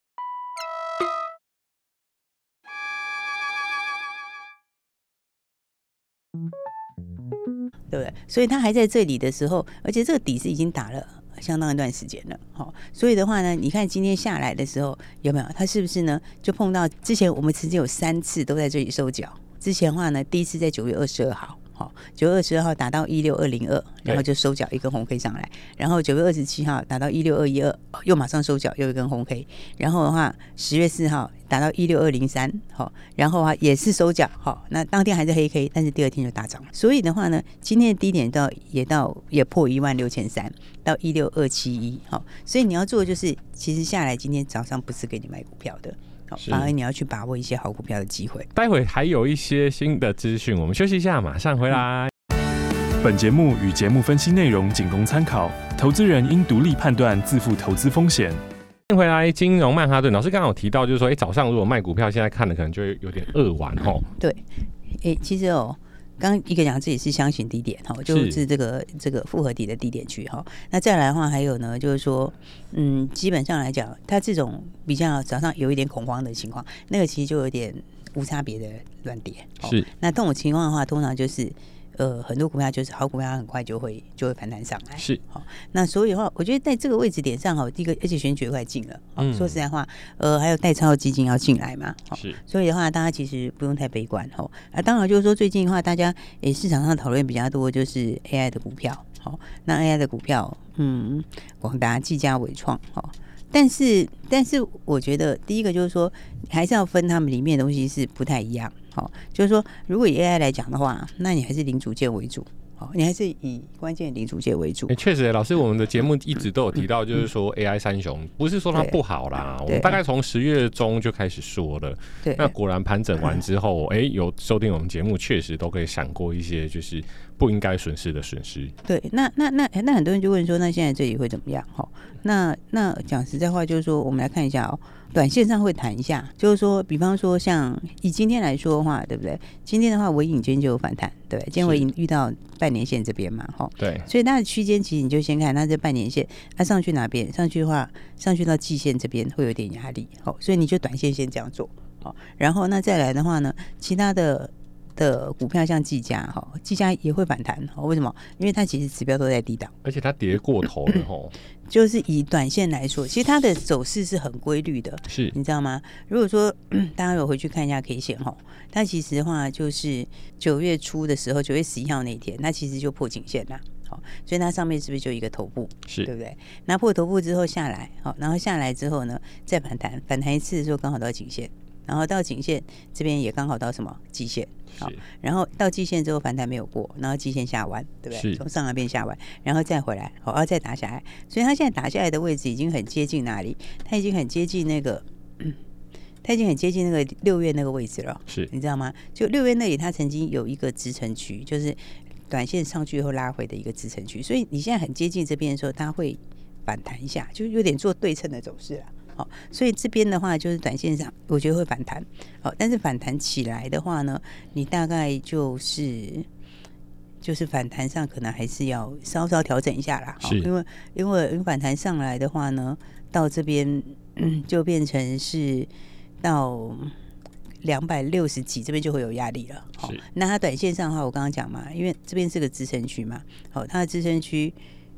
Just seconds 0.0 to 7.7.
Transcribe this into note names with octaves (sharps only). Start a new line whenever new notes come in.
B5
E5 E6 C7
F4 D#6 C7
G#5 D6
E3
C#5
A5
F2
B2
G#4
B3